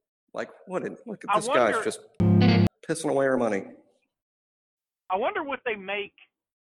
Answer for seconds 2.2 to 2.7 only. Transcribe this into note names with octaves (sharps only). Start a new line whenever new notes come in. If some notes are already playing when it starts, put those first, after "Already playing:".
Already playing: G#2 F3
B3
A#3